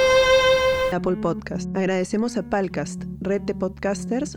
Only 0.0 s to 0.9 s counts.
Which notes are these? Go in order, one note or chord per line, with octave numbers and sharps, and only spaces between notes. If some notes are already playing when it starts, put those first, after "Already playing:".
Already playing: C5